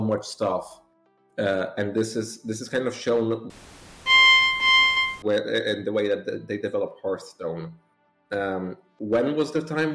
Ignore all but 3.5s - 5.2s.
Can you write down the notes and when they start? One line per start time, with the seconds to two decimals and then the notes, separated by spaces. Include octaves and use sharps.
4.07 C6
4.61 C6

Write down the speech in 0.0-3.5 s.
much stuff. Uh, and this is this is kind of shown